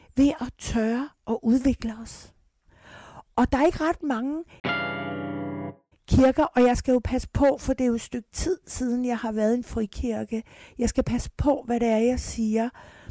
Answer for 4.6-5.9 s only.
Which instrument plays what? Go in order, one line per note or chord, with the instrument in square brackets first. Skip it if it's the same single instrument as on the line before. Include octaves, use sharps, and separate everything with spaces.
[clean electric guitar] G2 C#3 E3 F#3 D4 F5